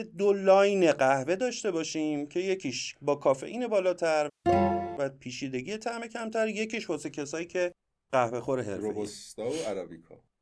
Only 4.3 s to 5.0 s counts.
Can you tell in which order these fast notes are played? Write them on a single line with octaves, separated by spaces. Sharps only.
F4 C#5 G3 A4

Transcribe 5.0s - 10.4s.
و پیچیدگی طعم کمتر یکیش واسه کسایی که قهوه خور روبوستا و عربیکا.